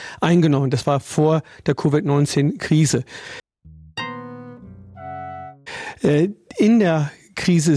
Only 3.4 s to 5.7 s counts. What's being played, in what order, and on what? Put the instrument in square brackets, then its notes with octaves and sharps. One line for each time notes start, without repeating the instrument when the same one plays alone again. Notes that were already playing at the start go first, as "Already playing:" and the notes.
[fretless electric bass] D#2
[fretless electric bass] A#2 D#3 A#3 [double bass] B3 [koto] C5 A#5
[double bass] B1 [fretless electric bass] F#2 G3
[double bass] C#3 [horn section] E5 F#5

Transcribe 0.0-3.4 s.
eingenommen. Das war vor der Covid-19-Krise.